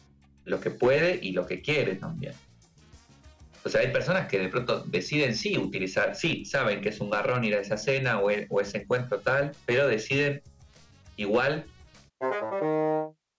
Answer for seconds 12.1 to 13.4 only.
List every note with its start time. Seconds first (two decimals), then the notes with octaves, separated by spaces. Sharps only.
12.21 C3
12.31 G#3
12.41 A2
12.51 G3
12.62 D#3